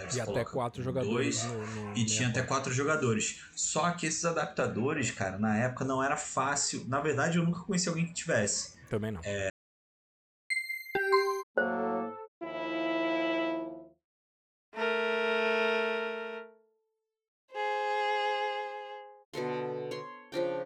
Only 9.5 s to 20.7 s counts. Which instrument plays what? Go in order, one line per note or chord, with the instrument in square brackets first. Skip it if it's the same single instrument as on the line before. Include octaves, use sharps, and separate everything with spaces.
[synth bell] C7
G4
C6
[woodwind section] A2 A#3 [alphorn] F#3 [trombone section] A4 [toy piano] C5
[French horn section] D#2 F3 E4
[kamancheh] A3 A#4
[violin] G#4 C5
[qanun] B2 D3 A4 C6
C#5 C6
C#3 F3 D4 G5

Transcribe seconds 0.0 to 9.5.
E até quatro dois, jogadores no, no E tinha até 64. quatro jogadores. Só que esses adaptadores, cara, na época não era fácil. Na verdade, eu nunca conheci alguém que tivesse. Também não.